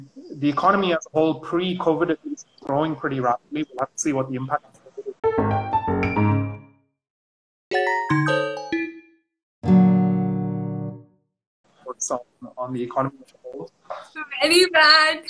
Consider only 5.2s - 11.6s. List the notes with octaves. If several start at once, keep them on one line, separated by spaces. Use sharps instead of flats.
A4
G#1
G5
A5
F#1
D7
G#2
C#3
F#4 G#4 C#5 F#5 A6
A#5 A#6 B6
D3 D#4 C6 G#6
A4 C5 C#5 A5 D#6 G6
G#5
E4
A#2 D3 F#3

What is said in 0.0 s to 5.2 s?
the economy as a whole, pre-COVID, is growing pretty rapidly. We'll have to see what the impact